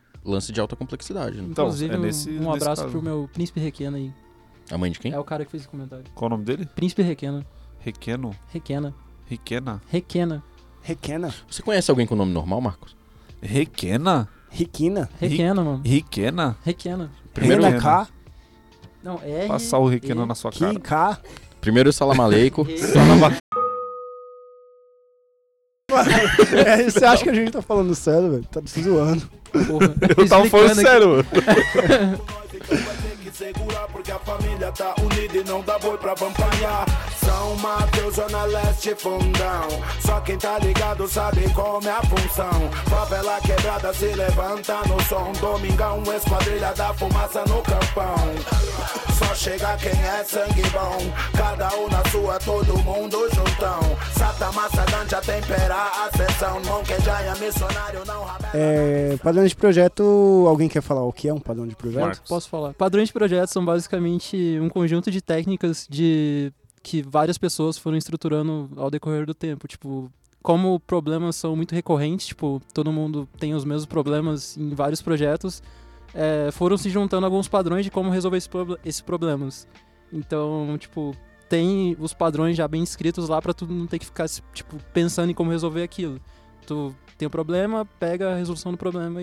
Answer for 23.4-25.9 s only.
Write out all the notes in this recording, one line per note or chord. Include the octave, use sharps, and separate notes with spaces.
B4 D#6